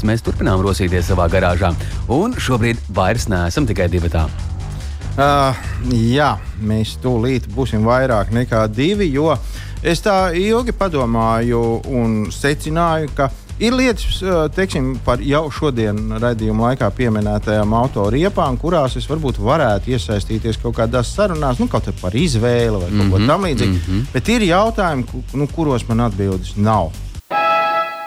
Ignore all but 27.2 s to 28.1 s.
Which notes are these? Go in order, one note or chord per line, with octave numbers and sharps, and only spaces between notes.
E5 G#5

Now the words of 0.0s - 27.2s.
Mēs turpinām rosīties savā garāžā. Un šobrīd vairs neesam tikai divi tā. Uh, jā, mēs tūlīt būsim vairāk nekā divi, jo es tā ilgi padomāju un secināju, ka ir lietas, teiksim, par jau šodien raidījuma laikā pieminētajām autoriepām, kurās es varbūt varētu iesaistīties kaut kādās sarunās, nu, kaut par izvēli vai mm -hmm, kaut ko Mhm, tamlīdzīgu. Mm -hmm. Bet ir jautājumi, nu, kuros man atbildes nav.